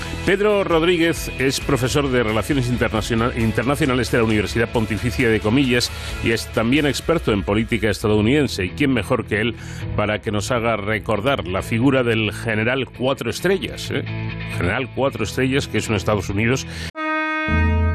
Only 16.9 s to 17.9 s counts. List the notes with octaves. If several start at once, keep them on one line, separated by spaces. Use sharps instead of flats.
D#4
E2 A3